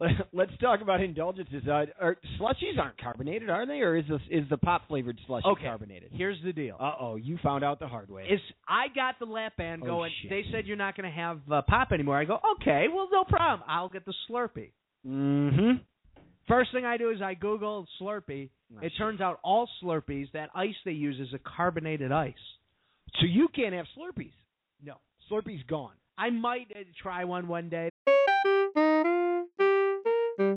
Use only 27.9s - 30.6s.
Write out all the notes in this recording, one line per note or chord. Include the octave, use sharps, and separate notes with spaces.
C#5
G5
G4
D#4
F4
G4
A#4
G3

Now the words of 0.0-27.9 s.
Let's talk about indulgences. Uh, are, slushies aren't carbonated, are they? Or is this, is the pop flavored slushie Okay, carbonated? here's the deal. Uh oh, you found out the hard way. is I got the lap band Oh, going. shit. They said you're not going to have uh, pop anymore. I go, okay, well, no problem. I'll get the Slurpee. mm-hmm. First thing I do is I Google Slurpee. Oh, it shit. turns out all Slurpees, that ice they use is a carbonated ice. So you can't have Slurpees. No. Slurpee's gone. I might uh, try one one day.